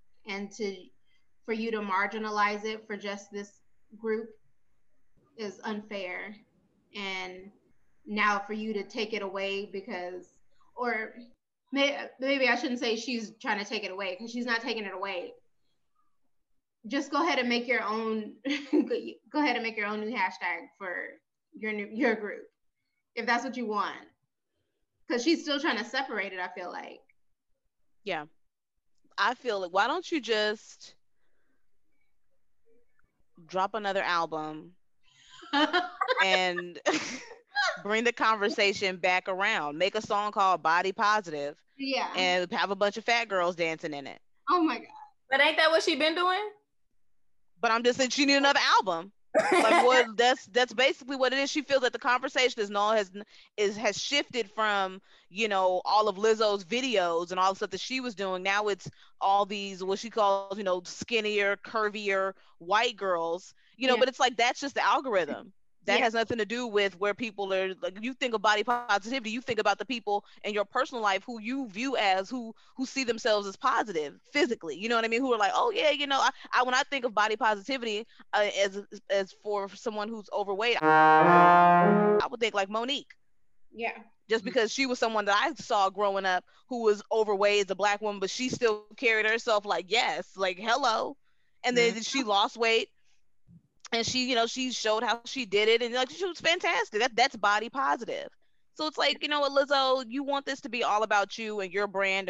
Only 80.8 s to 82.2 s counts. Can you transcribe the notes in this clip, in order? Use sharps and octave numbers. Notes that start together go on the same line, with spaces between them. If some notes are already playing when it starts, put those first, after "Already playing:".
Already playing: D#3
F3
G#3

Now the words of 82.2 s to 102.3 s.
I would think like Mo'Nique Yeah. just because she was someone that I saw growing up who was overweight as a black woman, but she still carried herself like yes, like hello. And then she lost weight and she, you know, she showed how she did it and like she was fantastic. That that's body positive. So it's like, you know what, Lizzo, you want this to be all about you and your brand